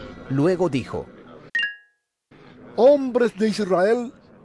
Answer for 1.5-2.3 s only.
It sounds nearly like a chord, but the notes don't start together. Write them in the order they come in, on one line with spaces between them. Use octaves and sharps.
A#6 F7 G#6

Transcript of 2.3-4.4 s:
Hombres de Israel,